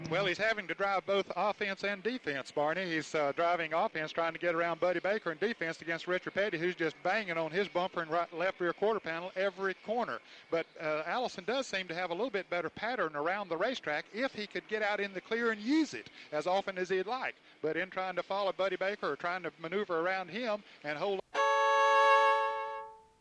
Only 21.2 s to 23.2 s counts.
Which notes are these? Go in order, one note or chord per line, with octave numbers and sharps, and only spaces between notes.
A4 C#5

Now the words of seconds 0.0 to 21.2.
Well, he's having to drive both offense and defense, Barney. He's uh, driving offense, trying to get around Buddy Baker, and defense against Richard Petty, who's just banging on his bumper and right, left rear quarter panel every corner. But uh, Allison does seem to have a little bit better pattern around the racetrack if he could get out in the clear and use it as often as he'd like. But in trying to follow Buddy Baker or trying to maneuver around him and hold